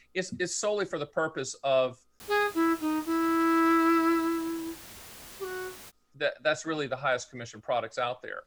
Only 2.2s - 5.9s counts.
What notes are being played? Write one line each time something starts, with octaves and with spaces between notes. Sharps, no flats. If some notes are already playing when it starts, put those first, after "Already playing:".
G#4
E4
D#4
E4
G4
F#4